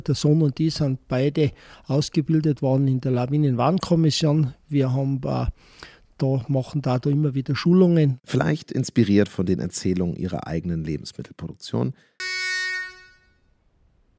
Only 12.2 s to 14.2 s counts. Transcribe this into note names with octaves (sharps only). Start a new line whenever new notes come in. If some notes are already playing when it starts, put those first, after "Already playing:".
Already playing: F#4